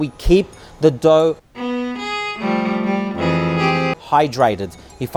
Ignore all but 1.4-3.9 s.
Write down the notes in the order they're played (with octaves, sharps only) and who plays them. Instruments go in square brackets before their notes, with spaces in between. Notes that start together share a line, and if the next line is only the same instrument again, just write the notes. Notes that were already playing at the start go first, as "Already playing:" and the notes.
[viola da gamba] B3
G#4
F3 G3 A3
G3
F2 E3 G#4
C4 G4 G#4